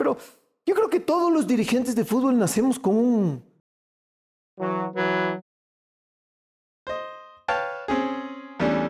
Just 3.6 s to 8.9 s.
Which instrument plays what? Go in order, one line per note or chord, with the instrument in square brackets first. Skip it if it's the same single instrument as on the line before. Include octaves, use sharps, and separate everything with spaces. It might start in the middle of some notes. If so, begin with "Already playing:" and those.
[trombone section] E3 F#3
[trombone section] E3 B4 [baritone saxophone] F#3
[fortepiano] C5 D#5
B4 C#5 F5 G5 A5
C4 C#4 G#4
E2 E3 G3 A3 C#4 D4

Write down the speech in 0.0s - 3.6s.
Pero yo creo que todos los dirigentes de fútbol nacemos con un,